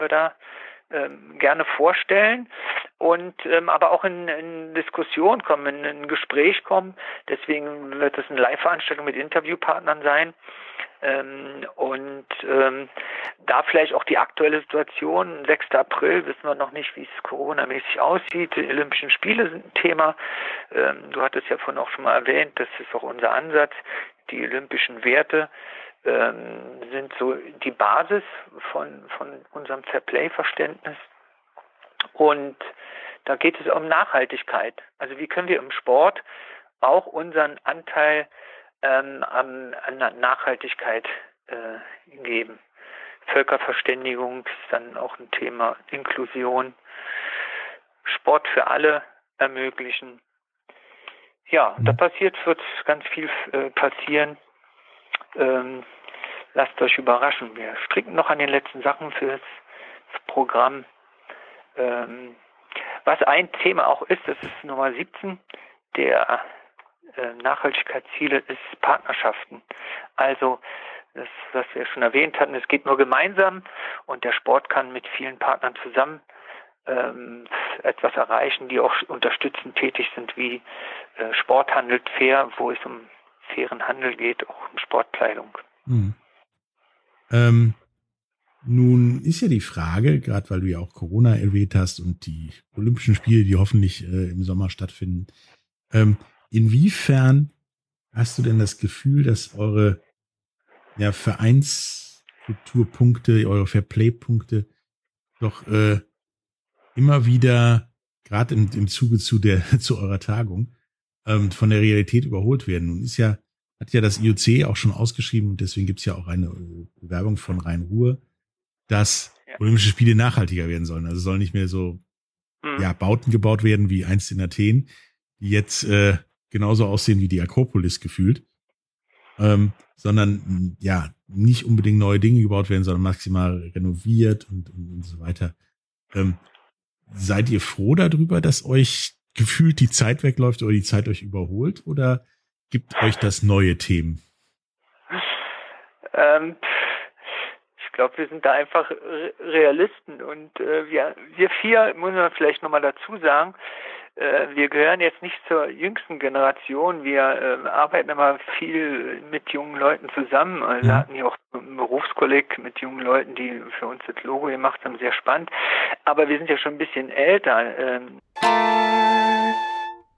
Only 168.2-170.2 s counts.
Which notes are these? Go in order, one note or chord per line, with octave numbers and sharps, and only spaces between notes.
A3 F4 A#4 A5 D6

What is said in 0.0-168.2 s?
wir da ähm, gerne vorstellen und ähm, aber auch in, in Diskussion kommen, in ein Gespräch kommen. Deswegen wird es eine Live-Veranstaltung mit Interviewpartnern sein. Ähm, und ähm, da vielleicht auch die aktuelle Situation, 6. April, wissen wir noch nicht, wie es coronamäßig aussieht. Die Olympischen Spiele sind ein Thema. Ähm, du hattest ja vorhin auch schon mal erwähnt, das ist auch unser Ansatz. Die olympischen Werte ähm, sind so die Basis von, von unserem Fairplay-Verständnis. Und da geht es um Nachhaltigkeit. Also wie können wir im Sport auch unseren Anteil ähm, an, an Nachhaltigkeit äh, geben. Völkerverständigung ist dann auch ein Thema, Inklusion, Sport für alle ermöglichen. Ja, da passiert, wird ganz viel äh, passieren. Ähm, lasst euch überraschen. Wir stricken noch an den letzten Sachen für das Programm. Ähm, was ein Thema auch ist, das ist Nummer 17 der äh, Nachhaltigkeitsziele, ist Partnerschaften. Also das, was wir schon erwähnt hatten, es geht nur gemeinsam und der Sport kann mit vielen Partnern zusammen ähm, etwas erreichen, die auch unterstützend tätig sind, wie äh, Sport handelt fair, wo es um fairen Handel geht, auch um Sportkleidung. Mhm. Ähm, nun ist ja die Frage, gerade weil du ja auch Corona erwähnt hast und die Olympischen Spiele, die hoffentlich äh, im Sommer stattfinden, ähm, inwiefern hast du denn das Gefühl, dass eure ja, Vereinskulturpunkte, eure Fairplay-Punkte doch äh, immer wieder, gerade im, im Zuge zu der zu eurer Tagung, ähm, von der Realität überholt werden? Nun ist ja hat ja das IOC auch schon ausgeschrieben und deswegen gibt's ja auch eine äh, Bewerbung von Rhein-Ruhr, dass Ja. Olympische Spiele nachhaltiger werden sollen. Also sollen nicht mehr so Mhm. ja, Bauten gebaut werden wie einst in Athen, die jetzt äh, genauso aussehen wie die Akropolis gefühlt, ähm, sondern ja, nicht unbedingt neue Dinge gebaut werden, sondern maximal renoviert und, und, und so weiter. Ähm, seid ihr froh darüber, dass euch gefühlt die Zeit wegläuft oder die Zeit euch überholt oder gibt euch das neue Themen? Ähm, glaube, wir sind da einfach Re- Realisten und äh, wir, wir vier, muss man vielleicht nochmal dazu sagen, äh, wir gehören jetzt nicht zur jüngsten Generation. Wir äh, arbeiten immer viel mit jungen Leuten zusammen. Also wir hatten hier auch ein Berufskolleg mit jungen Leuten, die für uns das Logo gemacht haben, sehr spannend. Aber wir sind ja schon ein bisschen älter, äh,